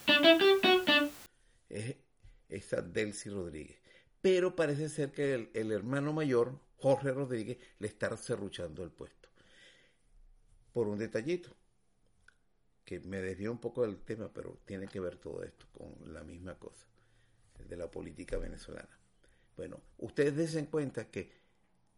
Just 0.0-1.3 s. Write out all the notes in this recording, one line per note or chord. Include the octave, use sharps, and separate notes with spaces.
D4
E4
G4
F#4
D4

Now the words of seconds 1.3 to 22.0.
es esa Delcy Rodríguez. Pero parece ser que el, el, hermano mayor, Jorge Rodríguez, le está cerruchando el puesto. Por un detallito, que me desvió un poco del tema, pero tiene que ver todo esto con la misma cosa, de la política venezolana. Bueno, ustedes den cuenta que